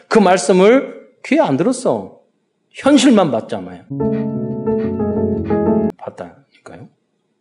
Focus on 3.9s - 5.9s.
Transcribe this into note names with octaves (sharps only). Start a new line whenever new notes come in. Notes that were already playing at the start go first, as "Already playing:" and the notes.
Already playing: C#3
G#3 A3 A4
G#3
B2
B2
G#3 A3 A4
F#2
F#2 G#3 G#4
G#4
F#2 A3 A4
E2
E2 G#3 G#4
F#3 A3 A4